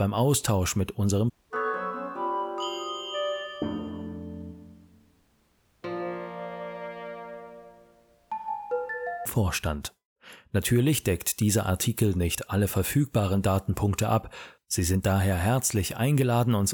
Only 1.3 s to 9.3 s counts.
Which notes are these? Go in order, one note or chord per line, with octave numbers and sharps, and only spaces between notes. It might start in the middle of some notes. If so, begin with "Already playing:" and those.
B3 A4 C#5 C#6
F#3 C5 E6
B3 C#4
G3 F4 B5
F#4 D#6 F#7 G7
D5
F2 A3 D4
F3 A#3 D5
A5
G#5
B4
A6
F5